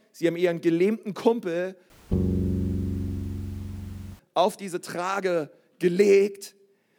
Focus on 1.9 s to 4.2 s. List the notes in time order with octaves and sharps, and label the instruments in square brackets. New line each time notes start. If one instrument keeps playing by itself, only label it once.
[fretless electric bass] F#1 C#2 F#2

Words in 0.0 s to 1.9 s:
Sie haben ihren gelähmten Kumpel